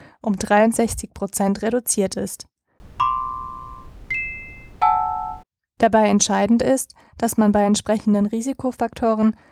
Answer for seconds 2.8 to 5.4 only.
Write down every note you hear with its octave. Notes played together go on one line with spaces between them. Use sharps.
B5 C6 D6
C7 E7
F#5 G#5 A5 E6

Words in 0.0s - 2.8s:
um 63 Prozent reduziert ist.